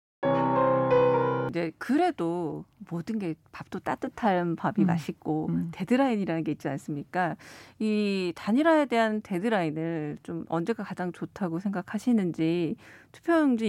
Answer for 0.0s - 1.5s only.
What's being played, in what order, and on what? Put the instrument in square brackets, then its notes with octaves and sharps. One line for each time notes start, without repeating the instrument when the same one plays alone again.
[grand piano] C2 C3 E3 [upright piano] C#5
[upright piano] C5
B4
A#4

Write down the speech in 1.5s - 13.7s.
이제 그래도 모든 게 밥도 따뜻한 밥이 음. 맛있고 음. 데드라인이라는 게 있지 않습니까? 이 단일화에 대한 데드라인을 좀 언제가 가장 좋다고 생각하시는지 투표용지